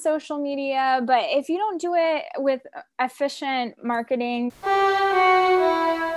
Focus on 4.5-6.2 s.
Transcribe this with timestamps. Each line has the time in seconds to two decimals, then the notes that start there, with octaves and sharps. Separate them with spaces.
4.65 G4
5.12 F#4
5.59 E4